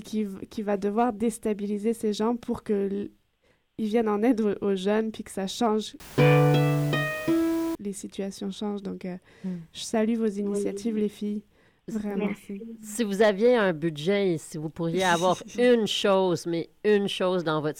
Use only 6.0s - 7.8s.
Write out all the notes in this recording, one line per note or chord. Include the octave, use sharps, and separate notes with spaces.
D3 B4 D5
E5
D#5
E4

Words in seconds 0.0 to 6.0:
qui, qui va devoir déstabiliser ces gens pour que ils viennent en aide aux, aux jeunes, puis que ça change,